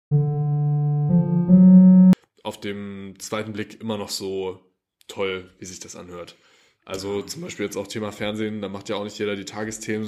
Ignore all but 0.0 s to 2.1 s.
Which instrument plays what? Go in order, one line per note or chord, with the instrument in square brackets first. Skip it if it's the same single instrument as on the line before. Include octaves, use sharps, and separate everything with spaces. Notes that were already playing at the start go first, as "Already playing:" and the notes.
[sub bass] D3
F3
F#3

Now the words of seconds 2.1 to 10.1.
auf dem zweiten Blick immer noch so toll, wie sich das anhört. Also zum Beispiel jetzt auch Thema Fernsehen, da macht ja auch nicht jeder die Tagesthemen,